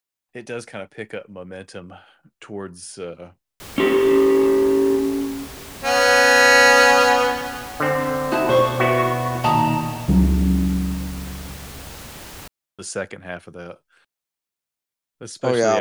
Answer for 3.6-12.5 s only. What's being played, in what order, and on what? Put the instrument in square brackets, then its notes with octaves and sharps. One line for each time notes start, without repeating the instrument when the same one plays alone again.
[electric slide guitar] C#4 G4 A4
[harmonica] B3 C#4
[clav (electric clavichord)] D3 C4
[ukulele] D#4 E4 F#4 [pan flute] A5
[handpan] B2 D5 [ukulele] C5 [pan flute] C#6
[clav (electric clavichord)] B3 E4 F#4
[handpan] A#2 D#3 [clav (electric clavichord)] D#5 [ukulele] A5 [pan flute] A#5
[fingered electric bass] C#2 F#3 C#4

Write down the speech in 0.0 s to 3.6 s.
it does kind of pick up momentum towards uh,